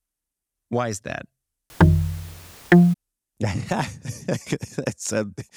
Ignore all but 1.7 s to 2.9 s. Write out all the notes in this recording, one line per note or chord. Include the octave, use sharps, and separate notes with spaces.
G1 F2 D#3
F3